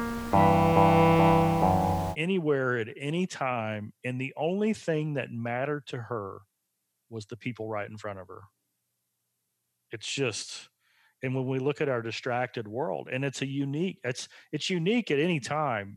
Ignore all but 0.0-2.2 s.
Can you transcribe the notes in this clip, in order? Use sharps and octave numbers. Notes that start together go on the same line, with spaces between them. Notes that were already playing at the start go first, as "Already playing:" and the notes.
Already playing: A#3
G2 E3
G2
G2
F#2